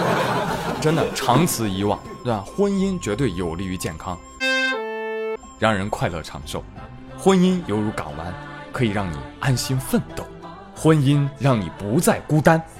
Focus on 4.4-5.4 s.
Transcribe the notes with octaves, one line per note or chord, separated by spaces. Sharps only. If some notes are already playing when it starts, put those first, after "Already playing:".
Already playing: C4 C5
A3 A4